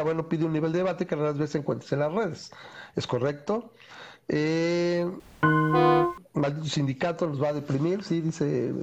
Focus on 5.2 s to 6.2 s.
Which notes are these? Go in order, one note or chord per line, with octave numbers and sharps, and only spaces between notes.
D#3 C6 F#6
B3 F4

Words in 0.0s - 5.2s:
Bueno pide un nivel de debate que raras veces encuentres en las redes. ¿Es correcto? Eh,